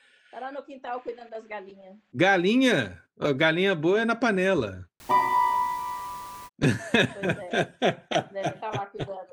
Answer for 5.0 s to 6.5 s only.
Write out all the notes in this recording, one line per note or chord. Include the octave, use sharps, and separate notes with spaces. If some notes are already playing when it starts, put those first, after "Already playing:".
A#5 B5 D6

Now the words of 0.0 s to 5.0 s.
Tá lá no quintal cuidando das galinhas. Galinha, galinha boa é na panela.